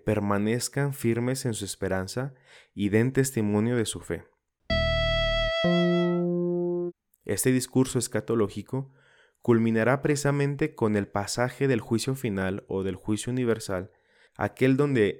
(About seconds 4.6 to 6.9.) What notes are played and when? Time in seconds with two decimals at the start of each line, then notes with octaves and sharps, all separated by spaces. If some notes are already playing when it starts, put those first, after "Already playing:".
4.70 D#1 E5
5.64 F3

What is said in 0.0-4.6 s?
permanezcan firmes en su esperanza y den testimonio de su fe.